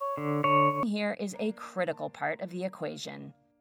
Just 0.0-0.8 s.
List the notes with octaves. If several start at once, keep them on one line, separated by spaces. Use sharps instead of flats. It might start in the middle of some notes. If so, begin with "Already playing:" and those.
Already playing: C#5
D3
D3 C#5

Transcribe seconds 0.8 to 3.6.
here is a critical part of the equation.